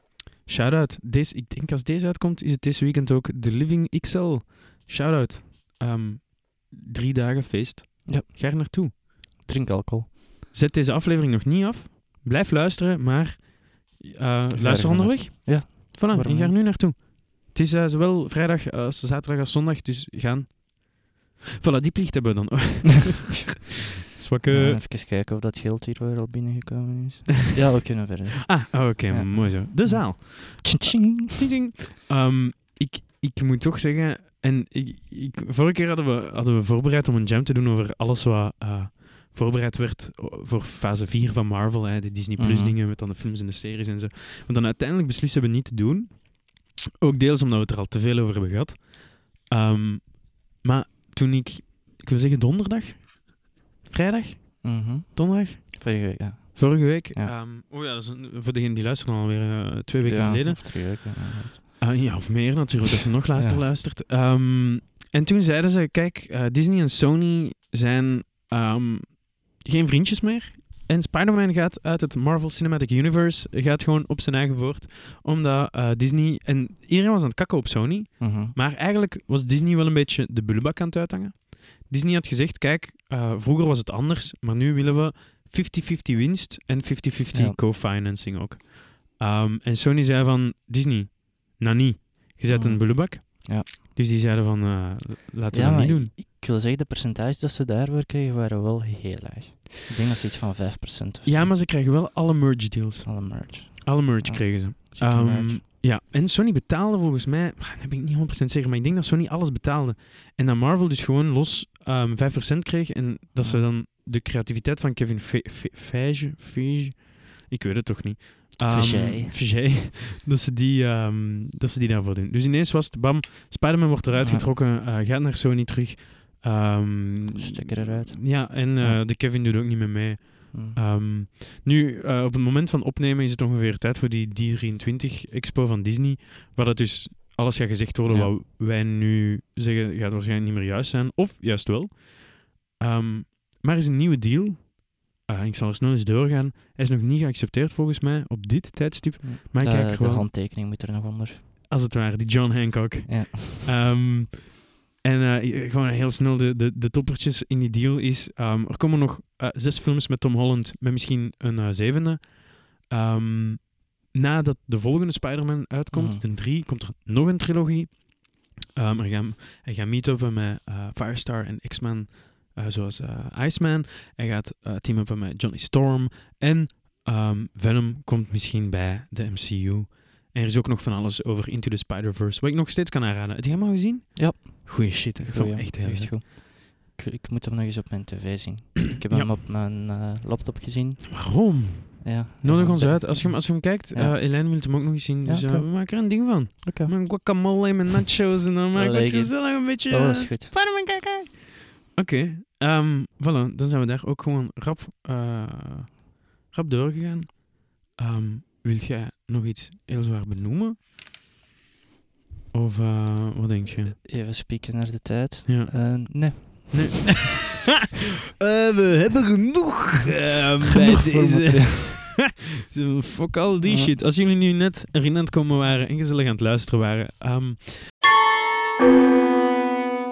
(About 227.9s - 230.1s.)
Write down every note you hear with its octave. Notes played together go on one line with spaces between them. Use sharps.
A4 A#5 C#6 A6 C7
B3 C4 F4 B4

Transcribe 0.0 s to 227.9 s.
shout-out. Deze, ik denk als deze uitkomt, is het dit weekend ook de Living XL. Shout-out. Ehm, drie dagen feest. Ja. Ga er naartoe. Drink alcohol. Zet deze aflevering nog niet af. Blijf luisteren, maar uh, luister er onderweg. Ja. Voilà, Waarom gaat er nu naartoe. Het is eh, zowel vrijdag als zaterdag als zondag, dus gaan. Voilà, die plicht hebben we dan. Zwakke... Ja, even kijken of dat geld hier weer al binnengekomen is. ja, we kunnen verder. Ah, oh, oké, Ja. mooi zo. De zaal. Tjing, tjing. Ehm, ik, ik moet toch zeggen, en ik, ik, vorige keer hadden we, hadden we voorbereid om een jam te doen over alles wat eh, voorbereid werd voor fase 4 van Marvel, hè, de Disney Plus Mhm. dingen met dan de films en de series en zo. Want dan uiteindelijk beslissen we niet te doen. Ook deels omdat we het er al te veel over hebben gehad. Ehm, maar toen ik, ik wil zeggen donderdag, vrijdag, Mhm. donderdag, Vorige week, ja. vorige week. Ja. ehm, oh ja, dat is een- voor degenen die luisteren alweer eh, twee weken ja, geleden. Weken. ja, Ah, ja, of meer natuurlijk, dat ze nog Ja. luistert. Ehm, en toen zeiden ze, kijk, eh, Disney en Sony zijn ehm, geen vriendjes meer. En Spider-Man gaat uit het Marvel Cinematic Universe, gaat gewoon op zijn eigen voort. Omdat eh, Disney, en iedereen was aan het kakken op Sony, Mhm. maar eigenlijk was Disney wel een beetje de bullebak aan het uithangen. Disney had gezegd, kijk, eh, vroeger was het anders, maar nu willen we 50-50 winst en 50-50 Ja. co-financing ook. Ehm, en Sony zei van, Disney, niet. Je zet een Mhm. bullebak. Ja. Dus die zeiden van, eh, laten we Ja, dat niet doen. ik, ik wil zeggen, de percentages dat ze daarvoor kregen waren wel heel laag. Ik denk dat ze iets van 5% of Ja, maar ze krijgen wel alle merge deals. Alle merch. Alle merge Ja. kregen ze. Ehm, ja, en Sony betaalde volgens mij, dat ben ik niet 100% zeker, maar ik denk dat Sony alles betaalde. En dat Marvel dus gewoon los ehm 5% kreeg en dat ze dan de creativiteit van Kevin Fe- Fe- Feige, Feige, ik weet het toch niet. Feige, dat, ze die, ehm, dat ze die daarvoor doen. Dus ineens was het, bam, Spider-Man wordt eruit Ja. getrokken, eh, gaat naar Sony terug. Ehm, Stekker eruit. ja, en eh, Ja. de Kevin doet ook niet meer mee. Ehm, nu, eh, op het moment van opnemen is het ongeveer tijd voor die D23-expo van Disney, waar dat dus alles gaat gezegd worden Ja. wat wij nu zeggen gaat waarschijnlijk niet meer juist zijn, of juist wel. Ehm, maar er is een nieuwe deal. Ah, ik zal er snel eens doorgaan. Hij is nog niet geaccepteerd volgens mij op dit tijdstip. maar ik de, kijk de gewoon- handtekening moet er nog onder. Als het ware, die John Hancock. Ja. Ehm, en eh, gewoon heel snel de, de, de toppertjes in die deal is... ehm, er komen nog eh, zes films met Tom Holland, met misschien een eh, zevende. Ehm, nadat de volgende Spider-Man uitkomt, Mhm. de drie, komt er nog een trilogie. Ehm hij, gaat, hij gaat meet-uppen met Firestar en X-Men, eh, zoals eh, Iceman. Hij gaat eh team-uppen met Johnny Storm. En ehm, Venom komt misschien bij de MCU. En er is ook nog van alles over Into the Spider-Verse, wat ik nog steeds kan aanraden. Heb je hem al gezien? Ja. Goeie shit, ik vond hem echt heel goed. Ik, ik moet hem nog eens op mijn tv zien. Ik heb Ja. hem op mijn laptop gezien. Waarom? Ja. Nodig Ja, ons uit. Als je, hem- als je hem kijkt, Ja. Elaine wil hem ook nog eens zien. Dus we maken er een ding van. Oké. Met guacamole, met nachos en dan maken we het gezellig een beetje Oh, dat is goed. Spider-Man kijken. Oké, ehm, voilà. Dan zijn we daar ook gewoon rap, eh, rap doorgegaan. Ehm wilt jij nog iets heel zwaar benoemen? Of eh, wat denk je? Even spieken naar de tijd. Ja. Eh, nee. Nee. We hebben genoeg eh, bij Genoeg voor deze... fuck al die shit. Als jullie nu net erin aan het komen waren en gezellig aan het luisteren waren, ehm,